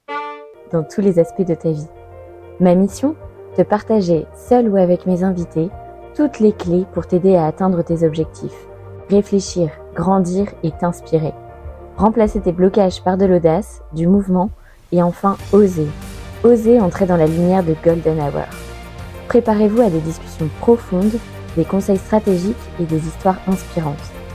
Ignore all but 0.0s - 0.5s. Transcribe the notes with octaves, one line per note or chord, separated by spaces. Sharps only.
D4 A4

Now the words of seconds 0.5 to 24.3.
dans tous les aspects de ta vie. Ma mission Te partager, seul ou avec mes invités, toutes les clés pour t'aider à atteindre tes objectifs, réfléchir, grandir et t'inspirer. Remplacer tes blocages par de l'audace, du mouvement et enfin oser. Oser entrer dans la lumière de Golden Hour. Préparez-vous à des discussions profondes des conseils stratégiques et des histoires inspirantes.